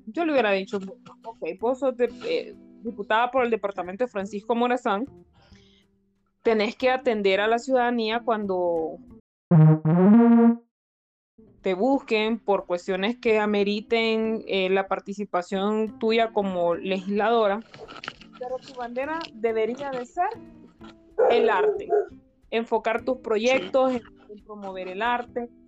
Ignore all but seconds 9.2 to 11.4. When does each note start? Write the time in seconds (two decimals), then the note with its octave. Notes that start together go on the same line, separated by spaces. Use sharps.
9.51 F3
9.55 D#3
9.85 D#3
9.92 F3
9.99 F#3
10.06 G#3
10.14 A#3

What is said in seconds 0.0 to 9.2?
Yo le hubiera dicho, ok, vos sos eh, diputada por el departamento de Francisco Morazán, tenés que atender a la ciudadanía cuando